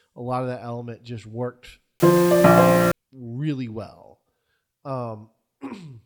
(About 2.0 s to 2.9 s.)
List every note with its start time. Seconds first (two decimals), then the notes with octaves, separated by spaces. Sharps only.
2.02 F3 C5
2.31 D5
2.44 A#1
2.58 C5